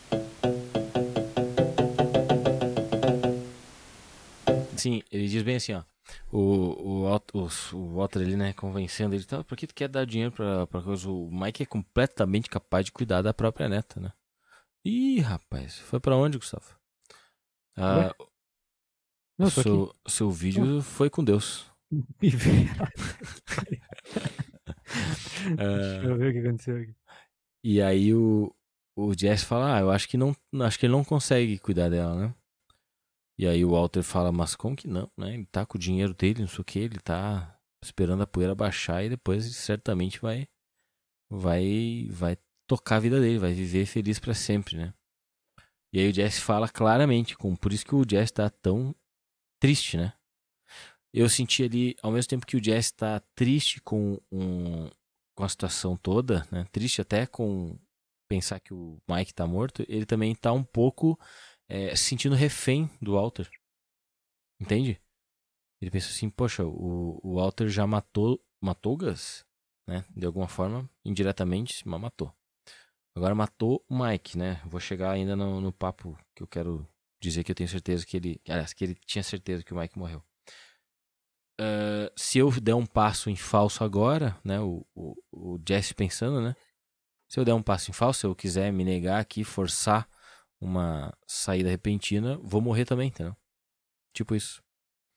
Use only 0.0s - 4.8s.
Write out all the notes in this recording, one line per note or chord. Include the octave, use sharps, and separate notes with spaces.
A2
B2
A2
B2
A2
B2
C3 E3
B2 D3
B2 D3
A2 C3
B2 D3
A2 C3
B2
A2
A2
C3
B2
B2
A2 C3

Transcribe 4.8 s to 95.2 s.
assim, ele diz bem assim, ó. O, o, o, o Walter ali, né, convencendo ele, tá, por que tu quer dar dinheiro pra, pra coisa? O Mike é completamente capaz de cuidar da própria neta, né? Ih, rapaz, foi pra onde, Gustavo? Ah, Não, seu, seu vídeo foi com Deus. É, Deixa eu ver o que aconteceu aqui. e aí o, o Jesse fala, ah, eu acho que não. Acho que ele não consegue cuidar dela, né? E aí o Walter fala, mas como que não, né? Ele tá com o dinheiro dele, não sei o que, ele tá esperando a poeira baixar e depois certamente vai vai vai tocar a vida dele, vai viver feliz pra sempre, né? E aí o Jesse fala claramente, com por isso que o Jesse tá tão triste, né? Eu senti ali, ao mesmo tempo que o Jesse tá triste com um, com a situação toda, né? Triste até com pensar que o Mike tá morto, ele também tá um pouco é, se sentindo refém do Walter. Entende? Ele pensa assim, poxa, o, o Walter já matou, matou o Gus, né? De alguma forma, indiretamente, mas matou. Agora matou o Mike, né? Vou chegar ainda no, no papo que eu quero dizer que eu tenho certeza que ele. Aliás, que ele tinha certeza que o Mike morreu. Ah, se eu der um passo em falso agora, né? O, o, o Jesse pensando, né? Se eu der um passo em falso, se eu quiser me negar aqui, forçar uma saída repentina, vou morrer também, entendeu? Tipo isso.